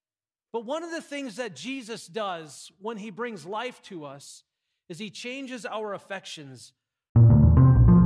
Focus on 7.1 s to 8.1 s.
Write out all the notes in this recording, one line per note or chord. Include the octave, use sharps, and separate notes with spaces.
A#2
D2
E2
C3
A#1
F3